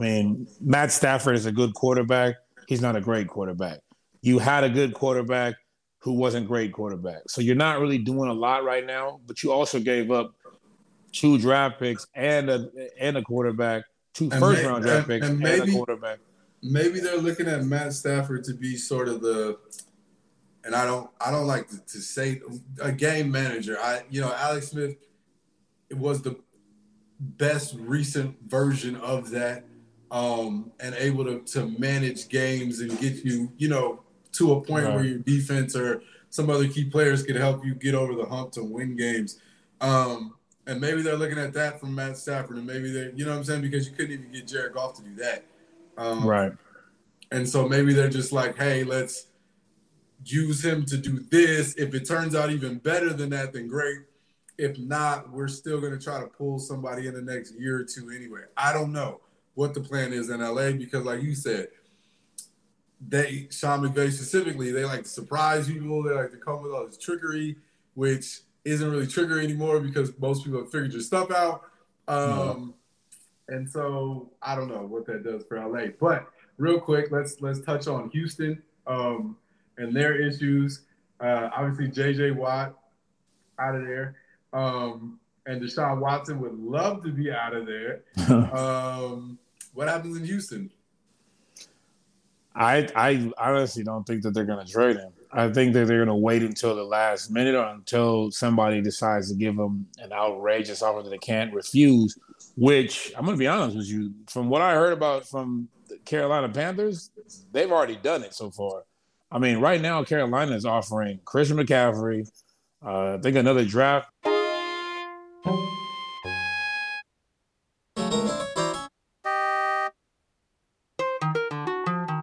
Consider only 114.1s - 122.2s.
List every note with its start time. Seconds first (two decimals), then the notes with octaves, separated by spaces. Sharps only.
114.25 D#4 F4 G#4 D#5 F5
115.45 E3 F#3 G3 C6
116.25 F#2 G#5
117.97 C#3 F#3 A3
118.11 C#2 A3 A#4 A#5
118.26 C4 D4 E4
118.40 C#5
118.56 E4 F#4 C5 D5 G5 A#5
118.73 C#4 E5
119.25 G4 D#5
120.99 C5
121.21 D#3
121.35 A#4
121.51 D3
121.67 F#4
121.86 F3
122.08 D#3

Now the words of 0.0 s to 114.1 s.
mean, Matt Stafford is a good quarterback. He's not a great quarterback. You had a good quarterback who wasn't great quarterback. So you're not really doing a lot right now, but you also gave up two draft picks and a and a quarterback, two and first may, round draft and, picks and, maybe, and, a quarterback. Maybe they're looking at Matt Stafford to be sort of the and I don't I don't like to, to say a game manager. I you know, Alex Smith it was the best recent version of that um and able to to manage games and get you, you know, to a point right. where your defense or some other key players could help you get over the hump to win games. Um, and maybe they're looking at that from Matt Stafford, and maybe they, you know what I'm saying, because you couldn't even get Jared Goff to do that. Um, right. And so maybe they're just like, hey, let's use him to do this. If it turns out even better than that, then great. If not, we're still going to try to pull somebody in the next year or two anyway. I don't know what the plan is in LA because, like you said, they Sean McVay specifically, they like to surprise people. They like to come with all this trickery, which isn't really trickery anymore because most people have figured your stuff out. Um, And so I don't know what that does for LA. But real quick, let's let's touch on Houston um, and their issues. Uh, obviously, J.J. Watt out of there, um, and Deshaun Watson would love to be out of there. um, what happens in Houston? I I honestly don't think that they're going to trade him. I think that they're going to wait until the last minute or until somebody decides to give them an outrageous offer that they can't refuse. Which I'm going to be honest with you, from what I heard about from the Carolina Panthers, they've already done it so far. I mean, right now Carolina is offering Christian McCaffrey, uh, I think another draft